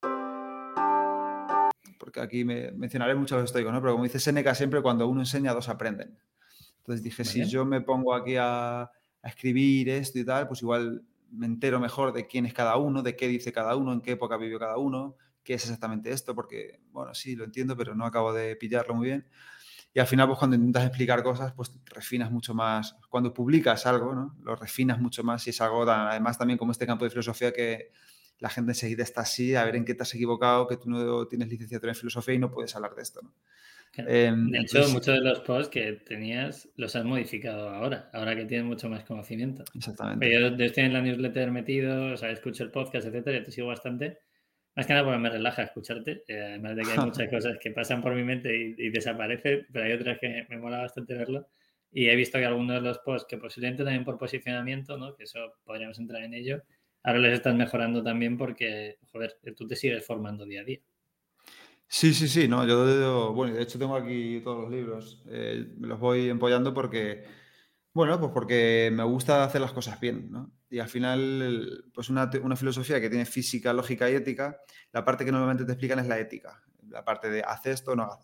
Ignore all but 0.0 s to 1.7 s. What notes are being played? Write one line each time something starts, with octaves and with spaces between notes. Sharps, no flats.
C4 G4 B4 D5
G3 D4 G4
D4 G4 D5